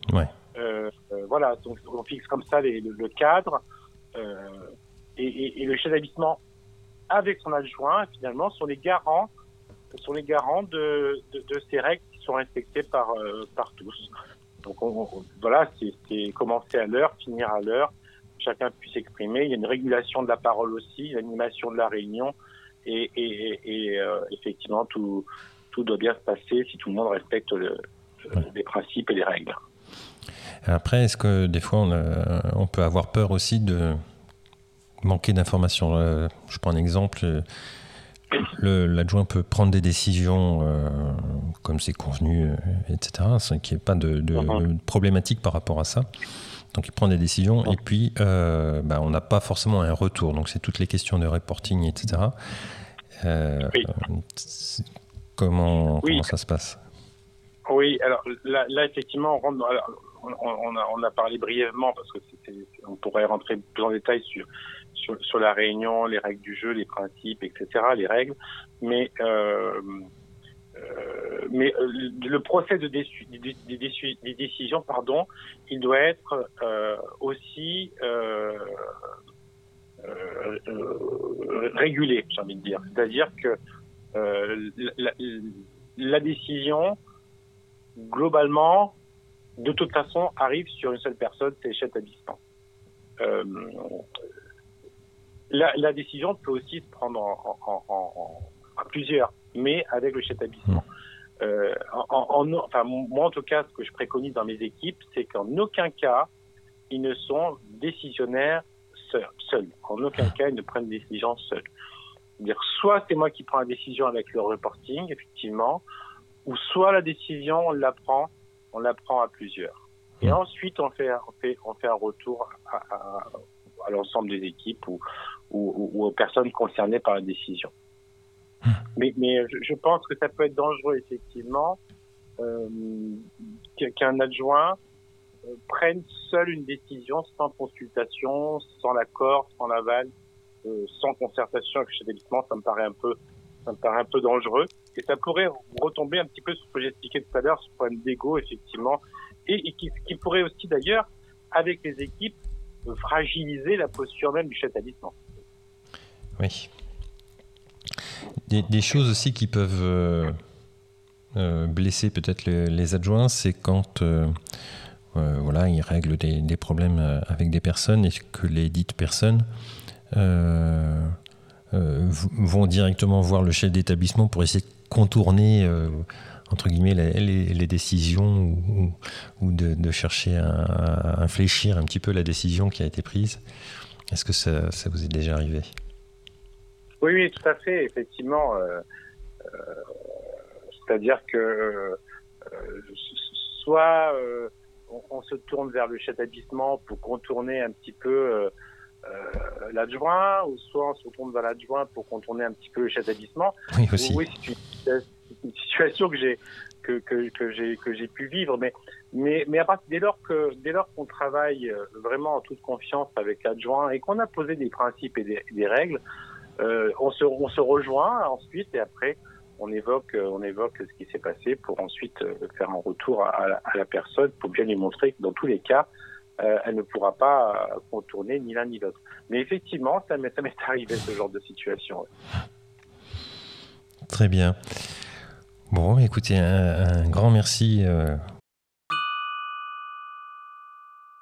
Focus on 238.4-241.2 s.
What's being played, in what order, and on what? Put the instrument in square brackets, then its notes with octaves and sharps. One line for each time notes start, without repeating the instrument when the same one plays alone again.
[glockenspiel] D6 D#6 F#6 D#7 F#7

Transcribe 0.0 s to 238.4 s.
Ouais. Euh, euh, voilà, donc on fixe comme ça les, le, cadre, euh, et, et, le chef d'établissement, avec son adjoint, finalement, sont les garants, sont les garants de, de, de ces règles qui sont respectées par, euh, par tous. Donc on, voilà, c'est commencer à l'heure, finir à l'heure, chacun puisse s'exprimer. Il y a une régulation de la parole aussi, l'animation de la réunion, et, et, et euh, effectivement tout, tout doit bien se passer si tout le monde respecte le, les principes et les règles. Après, est-ce que des fois on, on, peut avoir peur aussi de manquer d'informations euh, Je prends un exemple. L'adjoint peut prendre des décisions euh, comme c'est convenu, etc., qu'il n'y ait pas de, de, problématique par rapport à ça. Donc il prend des décisions et puis euh, bah, on n'a pas forcément un retour. Donc c'est toutes les questions de reporting, etc. Euh, comment, comment ça se passe Oui, alors là, là, effectivement, on, rentre dans, on, a, on, a, parlé brièvement parce que on pourrait rentrer plus en détail sur, sur, sur, la réunion, les règles du jeu, les principes, etc., les règles. Mais euh, euh, mais euh, le procès de des, des, décisions, pardon, il doit être aussi régulé, j'ai envie de dire. C'est-à-dire que la, la, décision, globalement, de toute façon, arrive sur une seule personne, c'est le chef d'établissement. La, la, décision peut aussi se prendre en, en, en, en plusieurs mais avec le chef d'établissement. Mmh. Euh, en, enfin, moi, en tout cas, ce que je préconise dans mes équipes, c'est qu'en aucun cas, ils ne sont décisionnaires seuls. En aucun mmh. cas, ils ne prennent des décisions seuls. Dire soit c'est moi qui prends la décision avec le reporting, effectivement, ou soit la décision, on la prend, on la prend à plusieurs. Et mmh. ensuite, on fait, on fait, on fait un retour à, à, à l'ensemble des équipes ou, ou, ou aux personnes concernées par la décision. Mais, mais je, pense que ça peut être dangereux, effectivement, euh, qu'un adjoint euh, prenne seul une décision sans consultation, sans l'accord, sans l'aval, euh, sans concertation avec le chef d'établissement. Ça me paraît un peu, ça me paraît un peu dangereux. Et ça pourrait retomber un petit peu sur ce que j'expliquais tout à l'heure, ce problème d'ego, effectivement, et, qui, pourrait aussi d'ailleurs, avec les équipes, fragiliser la posture même du chef d'établissement. Oui. Des, choses aussi qui peuvent blesser peut-être les, adjoints, c'est quand voilà, ils règlent des, problèmes avec des personnes et que les dites personnes vont directement voir le chef d'établissement pour essayer de contourner entre guillemets les, décisions ou, de, chercher à, infléchir un petit peu la décision qui a été prise. Est-ce que ça, vous est déjà arrivé? Oui, oui, tout à fait, effectivement. Euh, euh, c'est-à-dire que euh, soit on, se tourne vers le chef d'établissement pour contourner un petit peu l'adjoint, ou soit on se tourne vers l'adjoint pour contourner un petit peu le chef d'établissement. Oui, aussi. Oui, une situation que j'ai que, que, que j'ai que j'ai pu vivre mais mais mais à partir dès lors que dès lors qu'on travaille euh, vraiment en toute confiance avec l'adjoint et qu'on a posé des principes et des, des règles euh, on se on se rejoint ensuite et après on évoque on évoque ce qui s'est passé pour ensuite euh, faire un retour à, à, la personne pour bien lui montrer que dans tous les cas euh, elle ne pourra pas contourner ni l'un ni l'autre mais effectivement ça m'est arrivé ce genre de situation Très bien. Bon, écoutez, un, grand merci euh,